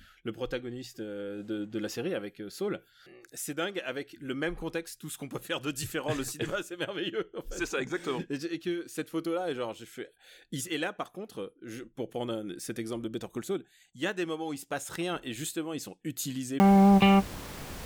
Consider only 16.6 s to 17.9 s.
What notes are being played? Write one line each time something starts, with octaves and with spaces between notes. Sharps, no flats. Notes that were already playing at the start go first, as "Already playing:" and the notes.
Already playing: G3
G3